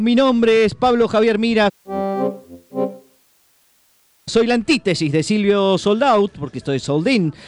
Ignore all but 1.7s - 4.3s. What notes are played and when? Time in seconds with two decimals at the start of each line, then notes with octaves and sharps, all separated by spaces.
1.88 F2 G3 G4
2.16 C#3 G3 C4
2.44 F2
2.73 C#3 G3 C4